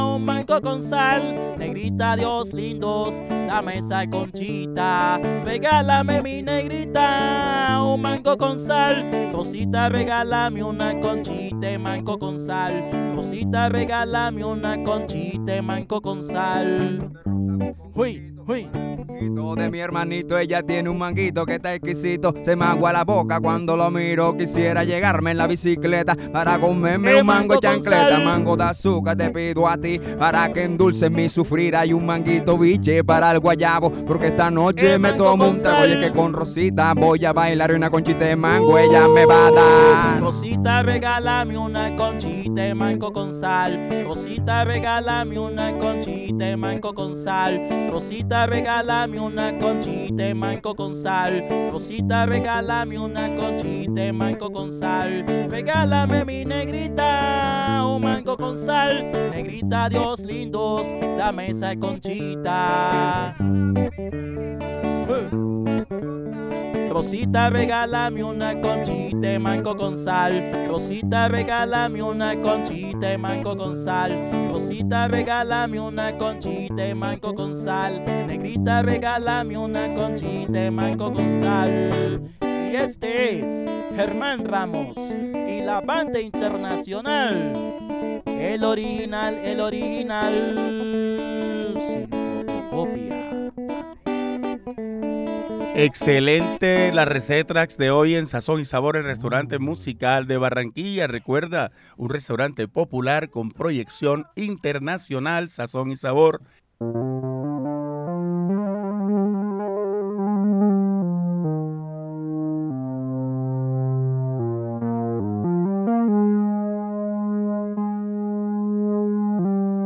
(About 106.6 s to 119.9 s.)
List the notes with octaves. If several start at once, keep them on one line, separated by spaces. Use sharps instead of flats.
A#2
A#2
C3
C3
D3
C3
D3
F3
G3
G#3
G3
G#3
G3
G#3
G3
G#3
G3
G#3
G3
G#3
G3
G#3
G3
G#3
G3
G#3
G3
G#3
G3
G#3
G3
G#3
G3
G#3
G3
F3
D#3
C3
A#2
A#2
G2
G#2
F3
G3
A#3
G#3
G#3
F3
G3